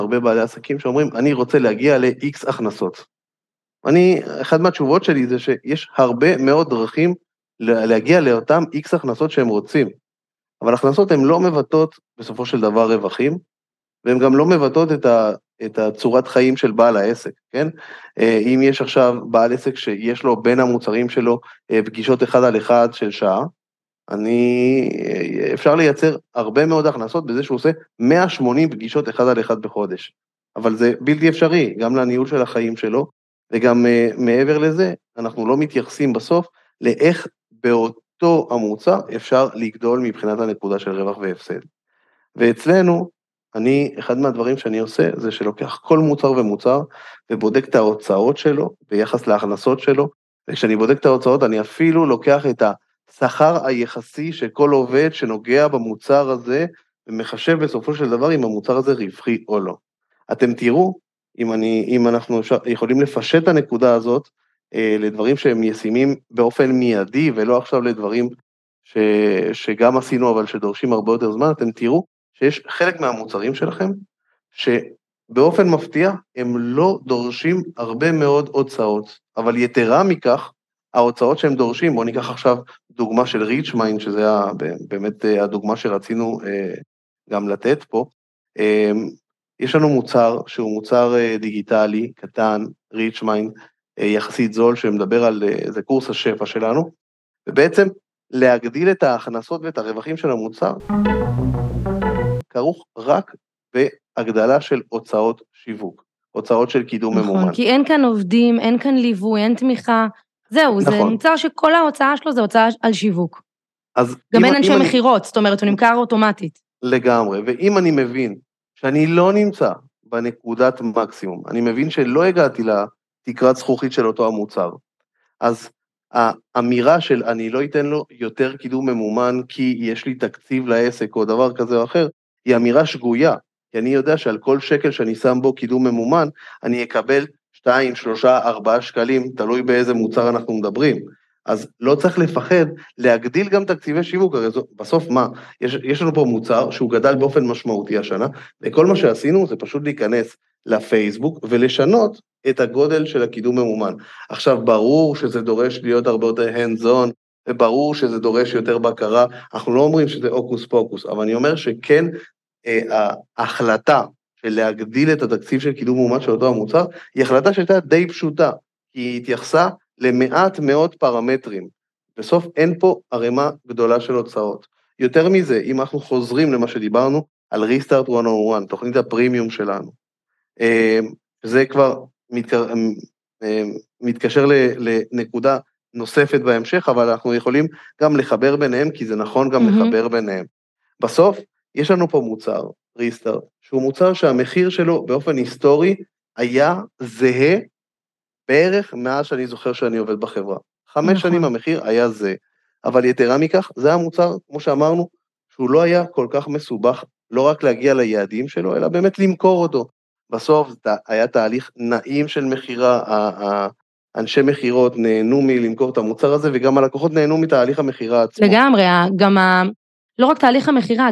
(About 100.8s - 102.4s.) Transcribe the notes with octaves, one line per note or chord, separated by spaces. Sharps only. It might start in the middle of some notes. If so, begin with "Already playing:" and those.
Already playing: G#4
G#3
C2 A4 B4
B2
C2
B2
B1
G3
B1 A4 B4
B2 B4